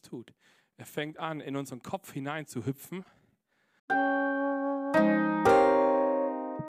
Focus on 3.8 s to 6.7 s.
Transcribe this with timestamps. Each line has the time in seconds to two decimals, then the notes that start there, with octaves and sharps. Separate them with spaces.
3.90 C#4 G5
4.94 F3 G#3 D#4
5.45 C4 G4 A#4 C#5 F5